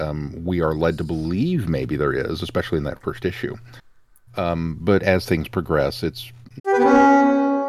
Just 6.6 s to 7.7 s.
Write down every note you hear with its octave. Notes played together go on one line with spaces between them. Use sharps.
G4
B4
B3
C#4